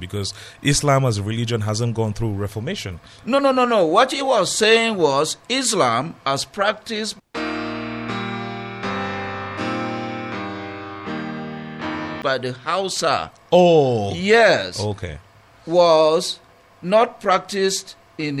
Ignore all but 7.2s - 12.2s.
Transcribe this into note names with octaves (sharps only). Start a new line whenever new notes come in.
A#1 A#2 A#3 D#4
A#2 G3 A#3
G1 G2 G3 C4
A#2 G3 C4 D#4
G2 G3 D#4
D#2 D#3 G3 A#3 D#4
G1 F2 D#3 A#3 D#4